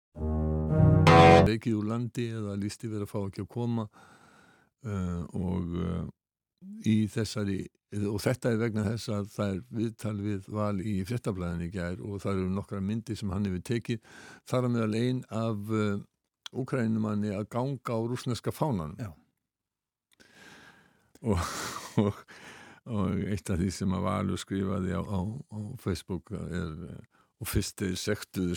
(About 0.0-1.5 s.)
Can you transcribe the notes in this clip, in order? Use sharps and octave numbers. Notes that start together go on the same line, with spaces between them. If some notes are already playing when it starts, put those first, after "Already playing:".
D#2
A#1 F#2 D#3
F#1 E2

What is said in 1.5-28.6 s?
er ekki úr landi eða lísti verið að fá ekki að koma uh, og uh, í þessari, og þetta er vegna þess að það er viðtal við val í frettablaðinni í gær og það eru nokkra myndi sem hann hefur tekið þar að meðal einn af uh, Úkrænumanni að ganga á rúsneska fánan Já. og og, og eitt af því sem að Valur skrifaði á, á, á Facebook er og fyrst er sektuðu